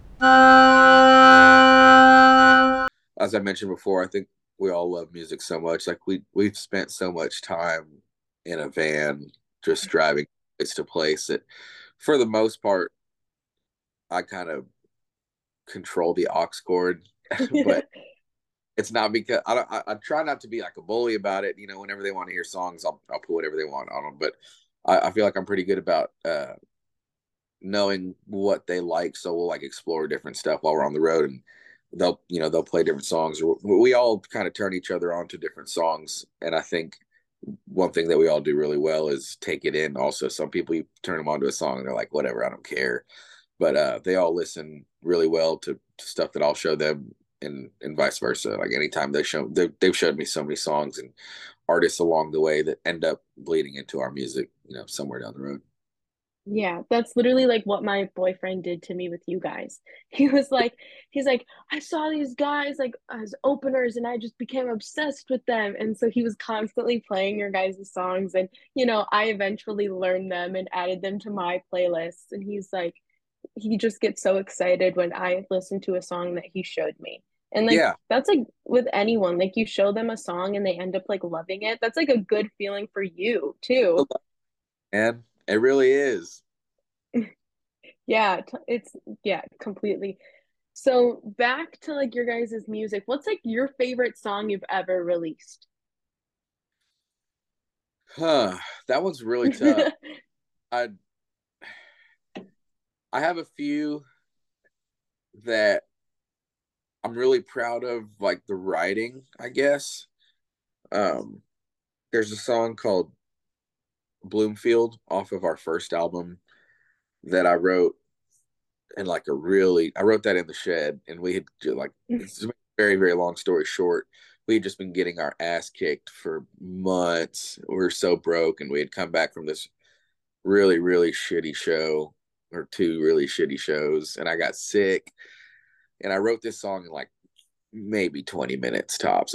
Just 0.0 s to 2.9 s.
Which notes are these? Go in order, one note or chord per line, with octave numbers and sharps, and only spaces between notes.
C4 F#6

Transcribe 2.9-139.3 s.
as i mentioned before i think we all love music so much. Like we we've spent so much time in a van just driving place to place that for the most part I kind of control the aux cord, but it's not because I, I, I try not to be like a bully about it. You know, whenever they want to hear songs, I'll I'll put whatever they want on them. But I, I feel like I'm pretty good about uh, knowing what they like, so we'll like explore different stuff while we're on the road and they'll you know they'll play different songs or we all kind of turn each other on to different songs. And i think one thing that we all do really well is take it in also. Some people you turn them on to a song and they're like whatever i don't care. But uh, they all listen really well to, to, stuff that i'll show them and and vice versa. Like anytime they show they, they've showed me so many songs and artists along the way that end up bleeding into our music you know somewhere down the road yeah, that's literally like what my boyfriend did to me with you guys. He was like, he's like, I saw these guys like as openers and I just became obsessed with them. And so he was constantly playing your guys' songs. And, you know, I eventually learned them and added them to my playlist. And he's like, he just gets so excited when I listen to a song that he showed me. And like yeah. that's like with anyone, like you show them a song and they end up like loving it. That's like a good feeling for you too. And it really is. yeah, it's yeah, completely. So back to like your guys' music. What's like your favorite song you've ever released? Huh, that one's really tough. I I have a few that I'm really proud of, like the writing, I guess. Um, there's a song called Bloomfield off of our first album that I wrote in like a really I wrote that in the shed and we had like it's a very very long story short. We had just been getting our ass kicked for months. We were so broke and we had come back from this really really shitty show or two really shitty shows and I got sick. And I wrote this song in like maybe 20 minutes tops.